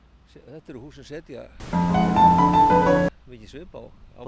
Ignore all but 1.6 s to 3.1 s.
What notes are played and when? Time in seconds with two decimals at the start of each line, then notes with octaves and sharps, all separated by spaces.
1.73 F2
1.89 G#3
1.94 F#5
2.05 F1
2.16 A5
2.22 F2
2.38 D3 B5
2.54 F1 A5
2.70 F2 B4
2.82 B4
2.86 D3 C#5